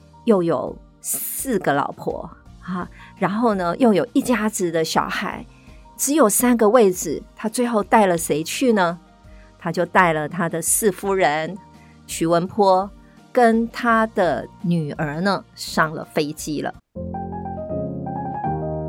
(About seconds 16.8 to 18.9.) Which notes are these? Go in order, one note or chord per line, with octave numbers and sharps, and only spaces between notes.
F1 F2 C3 C5
G5
G#5
G5
D#5
F2 C#3 G#3 D#5
G5
G#5
G5
G#5
D#2 D#3 A#3 G5
D#5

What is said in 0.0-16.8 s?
又有四个老婆啊，然后呢又有一家子的小孩，只有三个位置。他最后带了谁去呢？他就带了他的四夫人徐文波跟他的女儿呢上了飞机了。